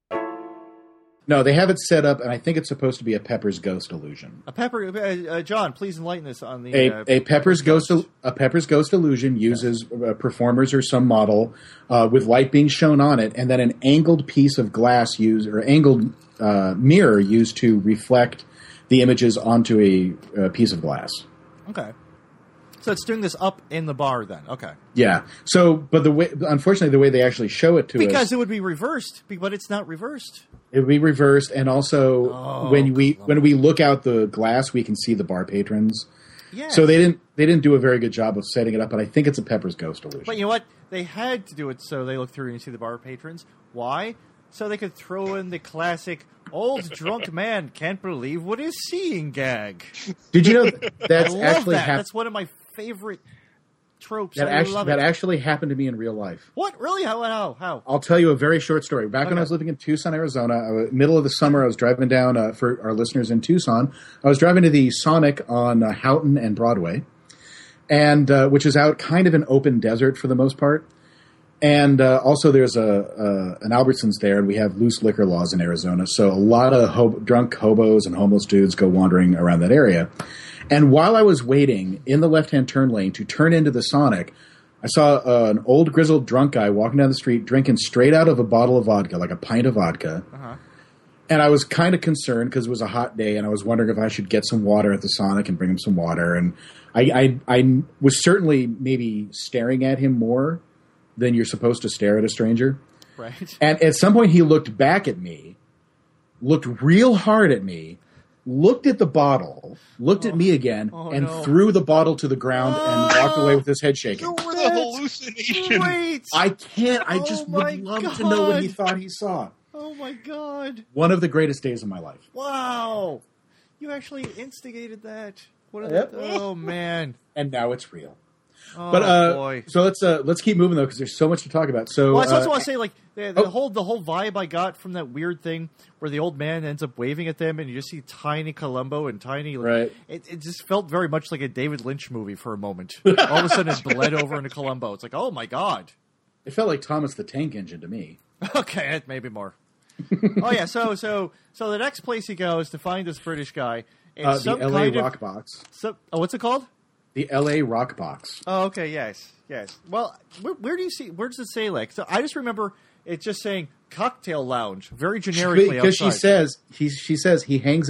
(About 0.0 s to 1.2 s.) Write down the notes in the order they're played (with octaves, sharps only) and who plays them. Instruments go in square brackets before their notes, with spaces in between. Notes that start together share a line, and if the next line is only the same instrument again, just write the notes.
[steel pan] E4 F4 A4 C#5 E5